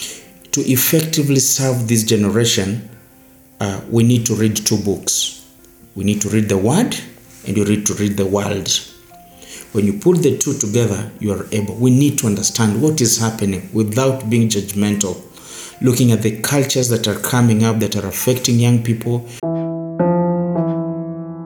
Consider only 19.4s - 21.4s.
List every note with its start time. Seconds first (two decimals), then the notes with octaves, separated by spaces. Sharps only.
19.43 E3
19.99 F3
20.55 E3